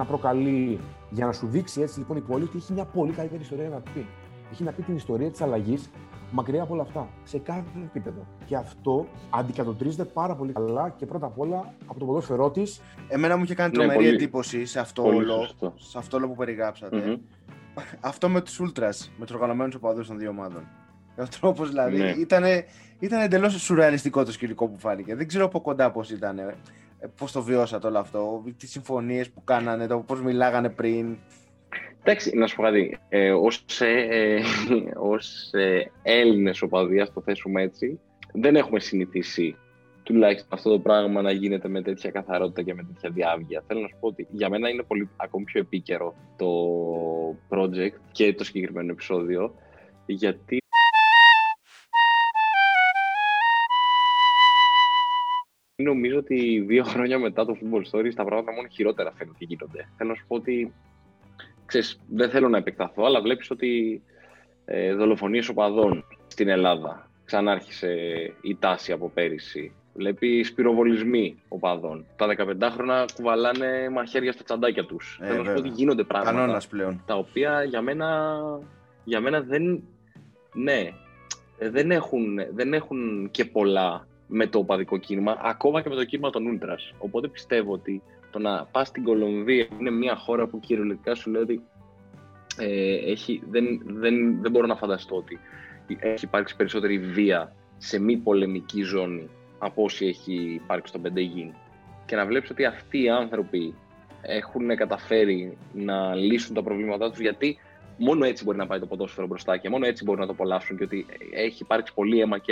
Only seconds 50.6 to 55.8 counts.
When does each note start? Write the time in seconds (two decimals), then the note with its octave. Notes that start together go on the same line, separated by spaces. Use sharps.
50.73 A#5
50.92 A5
51.13 A#5
51.33 A5
51.93 A#5
52.34 A5
52.54 G5
52.75 F#5
52.94 G5
53.15 G#5
53.41 A#5
53.69 B5